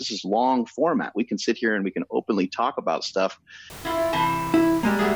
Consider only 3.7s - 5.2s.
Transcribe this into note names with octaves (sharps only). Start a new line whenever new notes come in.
E4 F4
C3 E3 A5
E4
G3 G#3 A#3
F#3 A3 G#4